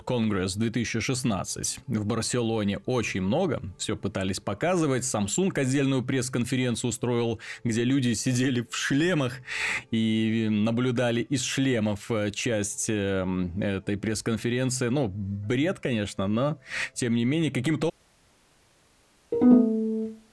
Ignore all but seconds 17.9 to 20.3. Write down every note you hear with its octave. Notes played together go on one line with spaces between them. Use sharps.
A#4
B3
A3